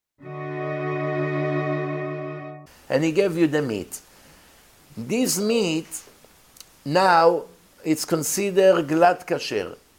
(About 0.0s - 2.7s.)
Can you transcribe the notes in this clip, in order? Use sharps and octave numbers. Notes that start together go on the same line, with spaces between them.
D3 F#4 D#5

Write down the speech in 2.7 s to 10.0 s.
and he gave you the meat, this meat now it's considered glatt kasher,